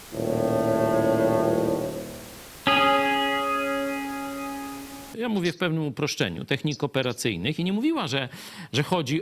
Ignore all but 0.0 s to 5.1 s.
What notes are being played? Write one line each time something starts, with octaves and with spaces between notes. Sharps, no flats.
D#1 A2
C#4 G#4